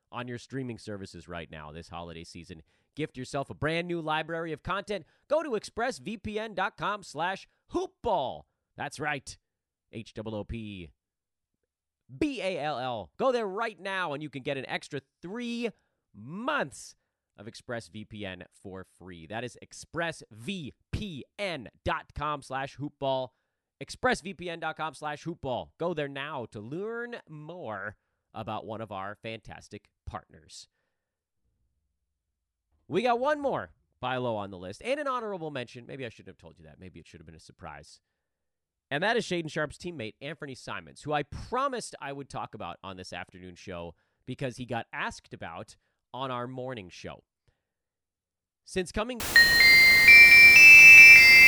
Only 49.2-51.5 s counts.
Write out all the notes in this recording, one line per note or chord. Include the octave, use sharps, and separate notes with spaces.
A#6
C7
D7
D7
E7
E7
D7
C7